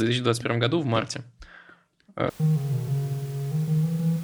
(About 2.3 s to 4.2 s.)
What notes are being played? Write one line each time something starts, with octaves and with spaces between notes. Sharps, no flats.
D#3
C#3
B2
C#3
D#3
D#3
E3
E3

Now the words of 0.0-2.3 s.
2021 году в марте. Э,